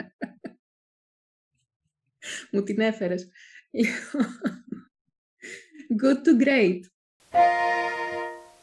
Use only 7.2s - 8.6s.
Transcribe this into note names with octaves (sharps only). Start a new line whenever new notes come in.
F4 A#4 C5 D#5 F5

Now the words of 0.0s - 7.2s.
Μου την έφερες. Good to great.